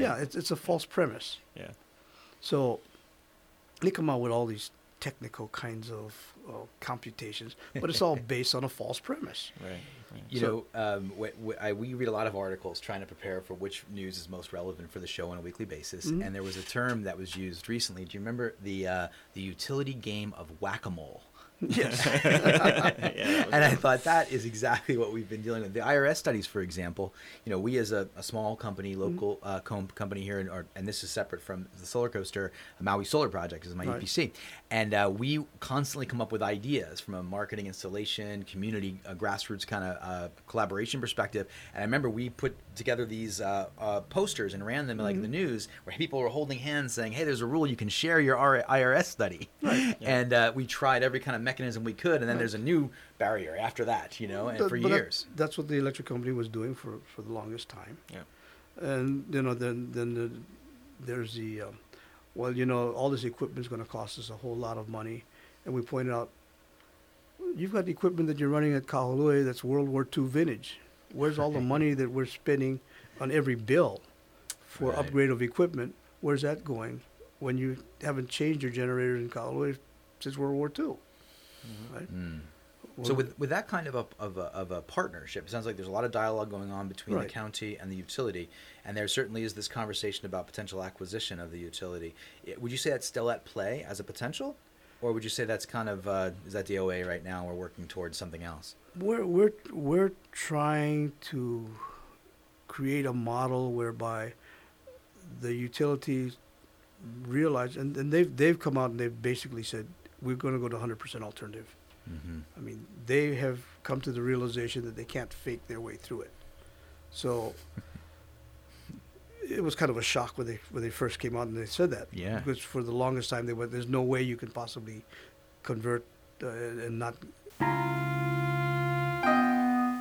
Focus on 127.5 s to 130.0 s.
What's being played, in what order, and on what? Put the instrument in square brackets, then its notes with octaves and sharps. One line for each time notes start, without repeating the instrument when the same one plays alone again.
[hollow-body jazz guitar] C#2 E4 A#5 [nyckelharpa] F4
[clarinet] B3 [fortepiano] D#5 G5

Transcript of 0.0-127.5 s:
Yeah, it's it's a false premise. yeah. So they come out with all these technical kinds of uh, computations, but it's all based on a false premise. Right. right. You So- know, um, we, we, I, we read a lot of articles trying to prepare for which news is most relevant for the show on a weekly basis. Mhm. And there was a term that was used recently. Do you remember the uh, the utility game of whack a mole? Yes. yeah, that and I thought that is exactly what we've been dealing with. The IRS studies, for example, you know, we as a, a small company, Mm-hmm. local uh, com- company here, in, or, and this is separate from the solar coaster, Maui Solar Project is my Right. EPC, and uh, we constantly come up with ideas from a marketing, installation, community, uh, grassroots kind of uh, collaboration perspective. And I remember we put together these uh, uh, posters and ran them like in the Mm-hmm. news, where people were holding hands saying, "Hey, there's a rule you can share your R- IRS study," Right. and uh, we tried every kind of mechanism we could, and then there's a new barrier after that, you know, and for but that- years. that's what the electric company was doing for, for the longest time. Yeah. And, you know, then, then the, there's the, um, well, you know, all this equipment is going to cost us a whole lot of money. And we pointed out, you've got the equipment that you're running at Kahului that's World War II vintage. Where's all the money that we're spending on every bill for Right. upgrade of equipment? Where's that going when you haven't changed your generators in Kahului since World War II? Right? Mm. So with with that kind of a, of a of a partnership, it sounds like there's a lot of dialogue going on between Right. the county and the utility, and there certainly is this conversation about potential acquisition of the utility. I- Would you say that's still at play as a potential, or would you say that's kind of uh, is that DOA right now? We're working towards something else. We're we're we're trying to create a model whereby the utilities realize, and, and they've they've come out and they've basically said we're going to go to 100% alternative. Mm-hmm. I mean, they have come to the realization that they can't fake their way through it. So it was kind of a shock when they when they first came out and they said that. Yeah. Because for the longest time they went, there's no way you can possibly convert uh, and not